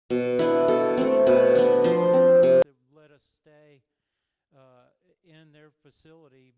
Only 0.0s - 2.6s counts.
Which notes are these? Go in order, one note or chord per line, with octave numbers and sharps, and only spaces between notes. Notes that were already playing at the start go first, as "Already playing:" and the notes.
B2
B3 D4 E4
B2 A4
A3 C4
B2 B4
B3 D4
F3 C5
C4
C3